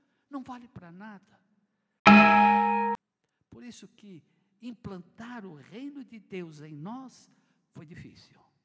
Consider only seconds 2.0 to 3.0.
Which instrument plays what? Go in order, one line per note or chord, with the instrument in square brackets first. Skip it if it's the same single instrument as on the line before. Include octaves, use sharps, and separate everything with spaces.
[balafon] G#3 [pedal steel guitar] A#4 G#5 E6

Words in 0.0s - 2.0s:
não vale para nada.